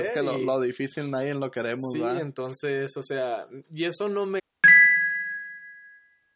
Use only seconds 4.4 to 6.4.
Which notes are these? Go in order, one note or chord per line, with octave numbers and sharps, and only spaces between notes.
G#6 B6